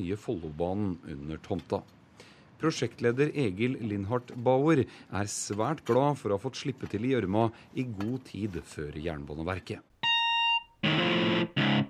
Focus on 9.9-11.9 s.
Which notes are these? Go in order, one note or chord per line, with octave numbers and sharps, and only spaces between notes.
A#5
A2 D#3
A2 F3
C#2 G#2